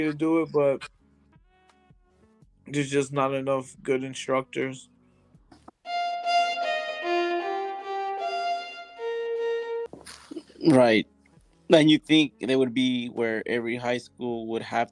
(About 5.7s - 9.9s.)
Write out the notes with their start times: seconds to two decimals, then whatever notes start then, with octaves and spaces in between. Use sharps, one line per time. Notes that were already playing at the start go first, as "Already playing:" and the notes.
5.86 F5
6.25 F5
6.64 D#5
7.04 F4
7.42 G4
7.81 G4
8.20 F5
8.98 A#4
9.38 A#4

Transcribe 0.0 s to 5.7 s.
to do it, but there's just not enough good instructors.